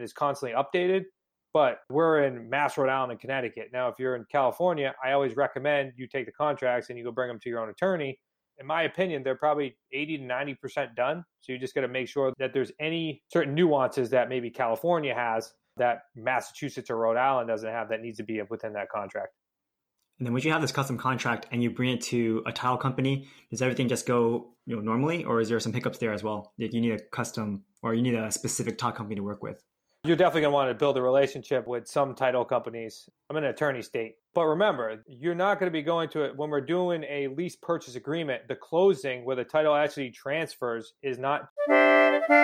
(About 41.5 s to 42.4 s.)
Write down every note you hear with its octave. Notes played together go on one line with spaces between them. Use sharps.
D5
D4 G4 C5 E5
D5
E5
D4 F5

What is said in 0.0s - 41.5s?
is constantly updated. But we're in Mass, Rhode Island, and Connecticut. Now, if you're in California, I always recommend you take the contracts and you go bring them to your own attorney. In my opinion, they're probably 80 to 90% done. So you just got to make sure that there's any certain nuances that maybe California has that Massachusetts or Rhode Island doesn't have that needs to be within that contract. And then once you have this custom contract and you bring it to a title company, does everything just go you know normally, or is there some hiccups there as well? That you need a custom or you need a specific title company to work with? You're definitely going to want to build a relationship with some title companies. I'm an attorney state. But remember, you're not going to be going to it when we're doing a lease purchase agreement. The closing where the title actually transfers is not